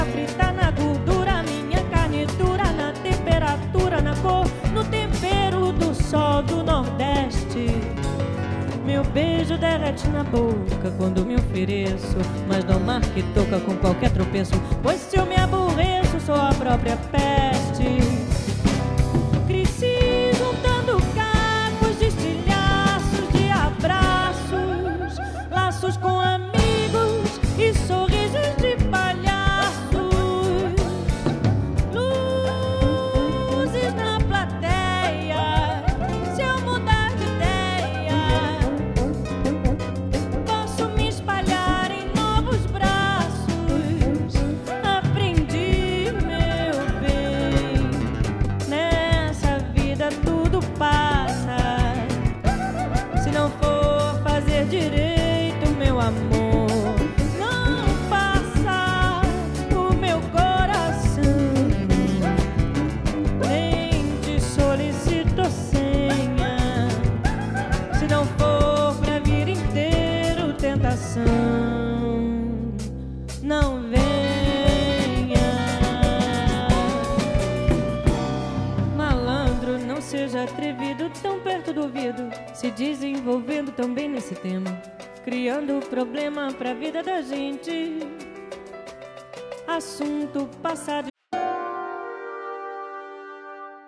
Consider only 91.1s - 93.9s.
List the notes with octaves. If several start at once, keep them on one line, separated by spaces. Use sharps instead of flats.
D4 F4 G4 A#4 C#5 D5 F#5